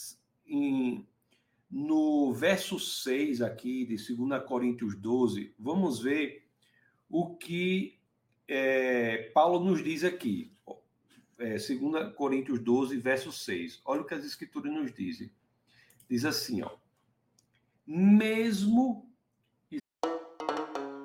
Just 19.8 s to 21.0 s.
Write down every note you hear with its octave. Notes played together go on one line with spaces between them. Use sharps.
E3
D#3
D3
D#3
C#3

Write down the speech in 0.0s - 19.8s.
em, no verso 6 aqui de 2 Coríntios 12, vamos ver o que é, Paulo nos diz aqui, é, 2 Coríntios 12, verso 6. Olha o que as escrituras nos dizem. Diz assim, ó. Mesmo, e